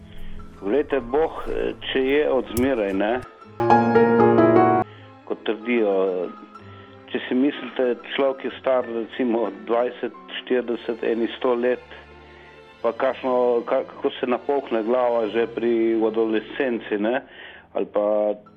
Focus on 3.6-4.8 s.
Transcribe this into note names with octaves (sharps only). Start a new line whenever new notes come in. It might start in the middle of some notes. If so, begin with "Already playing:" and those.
Already playing: A#2 G#5
A#3 G#5
A#3 A#4
A#2 G#4
E4
A#2
F#4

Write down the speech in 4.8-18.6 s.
kot trdijo. Če si mislite, človek je star recimo 20, 40, 100 let, pa kašno, kako se napokne glava že pri adolescenci, ne? ali pa